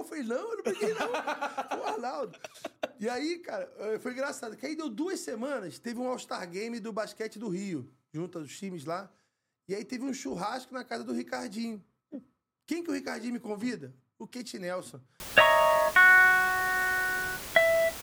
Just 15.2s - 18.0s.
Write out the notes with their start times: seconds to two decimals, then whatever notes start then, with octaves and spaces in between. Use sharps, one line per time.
15.38 C#5 D#5 E5 A#5 C#6
15.96 F#4
17.56 E5